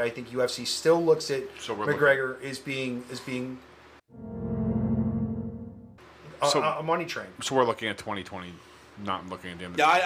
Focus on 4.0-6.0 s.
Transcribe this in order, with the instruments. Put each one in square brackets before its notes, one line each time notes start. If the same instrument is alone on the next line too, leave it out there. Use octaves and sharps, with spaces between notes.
[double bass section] F1 C2 F2 G#2 A3 A#3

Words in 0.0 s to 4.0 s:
I think UFC still looks at So we're looking- McGregor as being as being